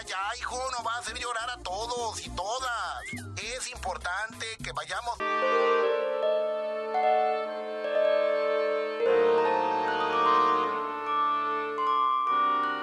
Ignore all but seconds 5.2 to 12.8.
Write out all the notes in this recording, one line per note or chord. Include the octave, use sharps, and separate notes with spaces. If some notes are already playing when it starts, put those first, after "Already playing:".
Already playing: A3 D#4 G4
C5
A#4
C5
A3 D4 A4 D5
D#5
F#5
D#5
A3 D#4 A4 C5
D5
D#5
D5
A#4
A2 F#3 A#3 D#4 C5
A#5
A5
F#6
D#6
D6
C6
A2 A3 D4 A4
D6
C6
D6
C3 G3 D4 F#4 A#4 D6
F#6